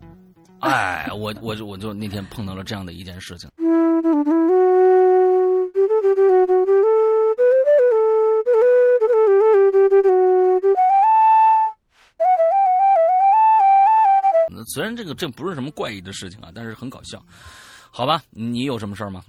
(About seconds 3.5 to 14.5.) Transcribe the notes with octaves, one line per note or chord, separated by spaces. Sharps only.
E4
E4
D4
D4
E4
F#4
G4
A4
G4
G4
F#4
F#4
G4
A4
B4
C5
D5
B4
A4
B4
A4
B4
A4
B4
A4
G4
A4
G4
G4
G4
G4
F#4
G4
F#5
G5
A5
E5
F#5
E5
G5
F#5
G5
E5
F#5
G5
A5
G5
A5
G5
G5
E5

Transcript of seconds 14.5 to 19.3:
那虽然这个这不是什么怪异的事情啊，但是很搞笑。好吧，你有什么事儿吗？